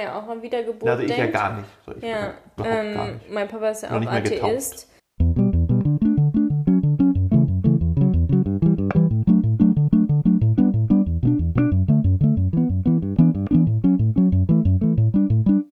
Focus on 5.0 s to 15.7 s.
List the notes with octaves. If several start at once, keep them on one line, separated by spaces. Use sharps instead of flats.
E2
B2 G3
E2
B2 G3
D3
A3 D4
D3
A3 D4
D3
F#3 C#4
D3
F#3 C#4
F#2
C#3 E3 A3
F#2
C#3 E3 A3
E2
C#3 F#3
E2
C#3 F#3
G2
E3 G3
G2
E3 G3
A2
F#3 A3 D4
A2
F#3 A3 D4
D3
F#3 A3 D4
D3
F#3 A3 D4
A2
G3 B3 D4
A2
G3 B3 D4
E2
B2 A3 D4
E2
B2 A3 D4
F#2
D3 A3
F#2
D3 A3
F#2
E3 B3
F#2
E3 B3
G2
E3 B3 D4
G2
E3 B3 D4
A2
F#3 C#4
A2
F#3 C#4
F#2
E3 A3
F#2
E3 A3
A2
G3 D4
A2
G3 D4